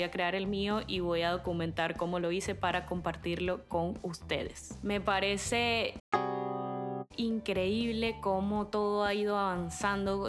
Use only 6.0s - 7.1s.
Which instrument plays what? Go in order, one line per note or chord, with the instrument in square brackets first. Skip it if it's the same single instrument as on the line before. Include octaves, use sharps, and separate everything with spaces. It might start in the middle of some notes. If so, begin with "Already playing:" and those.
[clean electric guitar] C3 G3 F#4 G#4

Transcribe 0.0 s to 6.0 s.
a crear el mío y voy a documentar cómo lo hice para compartirlo con ustedes. Me parece